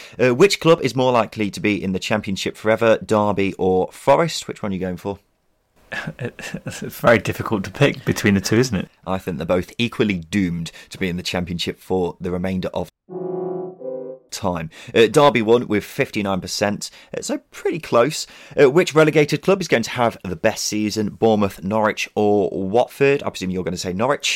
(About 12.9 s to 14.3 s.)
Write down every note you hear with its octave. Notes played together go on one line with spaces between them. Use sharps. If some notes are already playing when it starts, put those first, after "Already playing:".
C#3 E3 F3 G3 F#4
D#3 C4 G4 B4 C5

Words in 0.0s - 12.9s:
uh, which club is more likely to be in the Championship forever, Derby or Forest? Which one are you going for? It's very difficult to pick between the two, isn't it? I think they're both equally doomed to be in the Championship for the remainder of